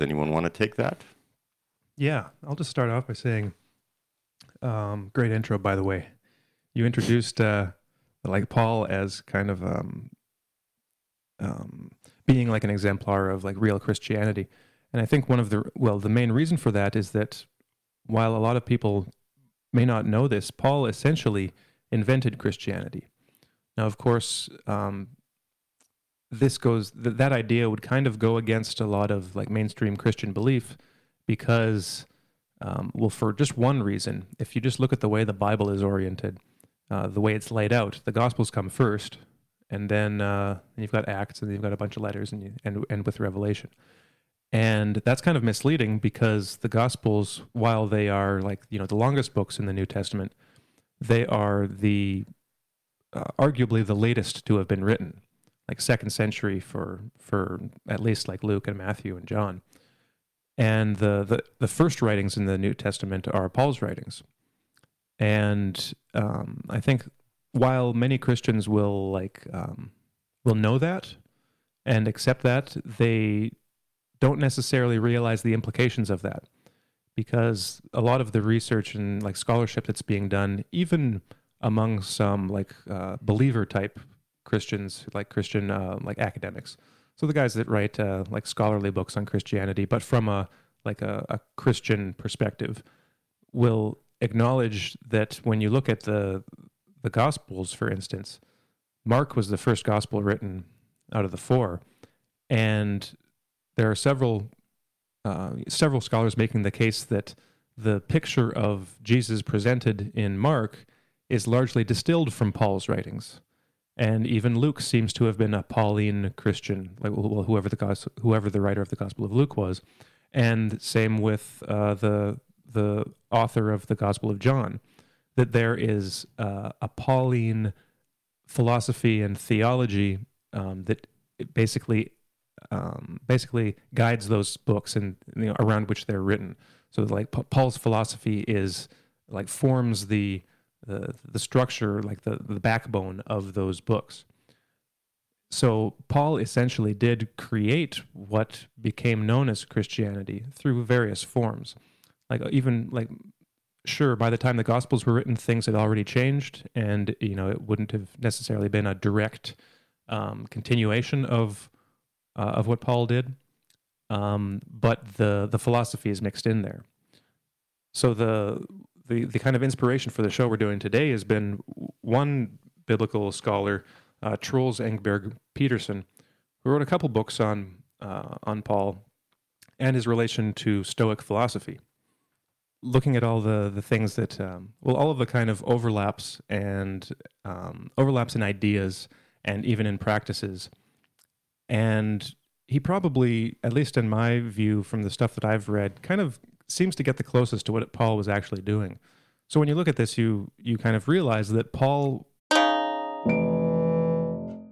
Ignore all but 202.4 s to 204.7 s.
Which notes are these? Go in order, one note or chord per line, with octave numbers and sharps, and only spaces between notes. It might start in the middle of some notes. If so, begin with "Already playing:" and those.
C#3 D#4
F1 E3 D7